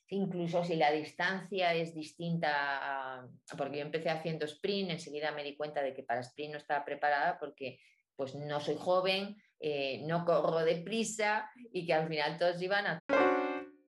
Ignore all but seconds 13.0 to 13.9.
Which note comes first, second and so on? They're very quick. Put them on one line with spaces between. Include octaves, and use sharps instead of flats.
C#4 C5 D4 F#4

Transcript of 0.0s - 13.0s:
Incluso si la distancia es distinta, porque yo empecé haciendo sprint, enseguida me di cuenta de que para sprint no estaba preparada porque pues no soy joven, eh, no corro deprisa y que al final todos iban a